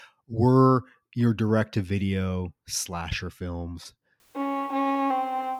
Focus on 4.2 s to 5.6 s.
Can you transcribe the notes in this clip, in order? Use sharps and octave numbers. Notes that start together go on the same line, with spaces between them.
C#4
C#4
C4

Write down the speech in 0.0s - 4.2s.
were your direct to video slasher films.